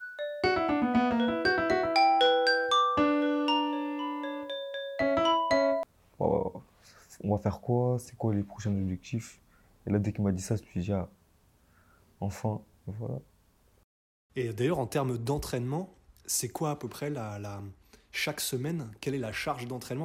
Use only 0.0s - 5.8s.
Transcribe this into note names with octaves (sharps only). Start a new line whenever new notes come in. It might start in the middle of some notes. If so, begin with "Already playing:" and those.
Already playing: F#6
D5
F#4 F#5
E4
D4 F#5
B3
B3 E5
A#3
B4
E4
F#4 G6
E4
F#4 E5
E4
G5
B4
G6
D6
D4 B4
B4
A#5
C#5
B5
C#5
C#5
C#5
C#4 E5
E4
B5
C#4 E5